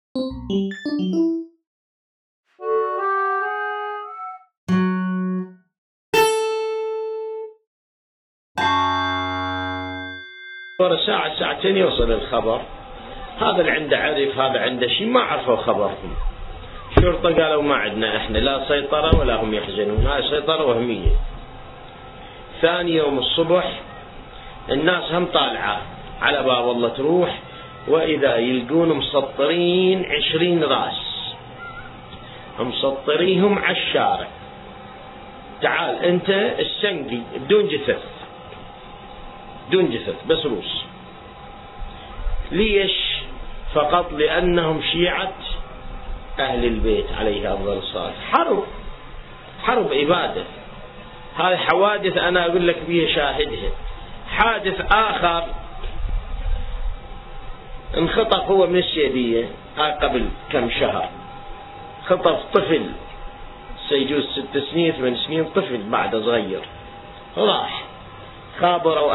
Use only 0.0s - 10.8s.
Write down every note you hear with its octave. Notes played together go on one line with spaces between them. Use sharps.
C4
B1
G3
A6
D4
F#3
E4
F#4 A4 D5
G4 F#5 G6
G#4
F#5 E6
F#3
A4
F#2 F#4 A5 G6 C7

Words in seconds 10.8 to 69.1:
ورا ساعة ساعتين يوصل الخبر. هذا اللي عنده عرف هذا عنده شيء ما عرفوا خبرهم شرطة قالوا ما عندنا إحنا لا سيطرة ولا هم يحزنون هاي سيطرة وهمية. ثاني يوم الصبح الناس هم طالعة. على باب الله تروح وإذا يلقون مسطرين عشرين راس. مسطريهم على الشارع. تعال أنت السنقي بدون جثث. بدون جثث بس روس. ليش؟ فقط لأنهم شيعة أهل البيت عليه أفضل الصلاة. حرب. حرب عبادة. هذه حوادث أنا أقول لك بها شاهدها. حادث آخر انخطف هو من السيدية قبل كم شهر. خطف طفل سيجوز ست سنين ثمان سنين طفل بعد صغير. راح. خابروا